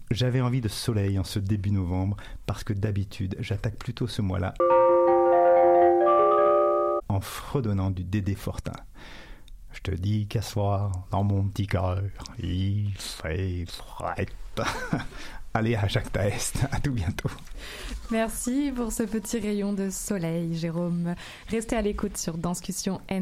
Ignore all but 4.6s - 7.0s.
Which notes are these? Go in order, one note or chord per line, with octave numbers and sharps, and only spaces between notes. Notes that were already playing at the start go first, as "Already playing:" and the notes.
Already playing: F4 C5 D6
C5 A#5
F4
F4 G5
C5
F5
C5
G5
F4
F5
F4 G5
D5
D6
G#4
D#6
D5
D#6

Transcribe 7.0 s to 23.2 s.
en fredonnant du Dédé Fortin. Je te dis qu'à soir, dans mon petit cœur, il fait frais. Allez à Jacques Taest. À tout bientôt. Merci pour ce petit rayon de soleil, Jérôme. Restez à l'écoute sur Danscussion